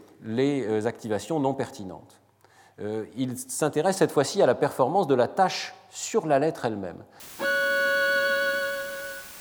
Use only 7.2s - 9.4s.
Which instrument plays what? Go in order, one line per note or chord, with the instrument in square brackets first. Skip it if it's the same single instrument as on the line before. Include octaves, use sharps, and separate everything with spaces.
[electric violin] C#5 F#6